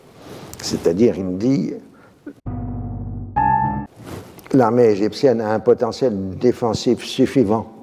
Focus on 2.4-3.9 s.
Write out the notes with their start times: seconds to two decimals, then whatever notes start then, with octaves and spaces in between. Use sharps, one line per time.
2.46 G1 A#2 B3
3.36 C2 C#3 G#5 A5
3.61 C#2 G#2 D3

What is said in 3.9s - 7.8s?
l'armée égyptienne a un potentiel défensif suffisant,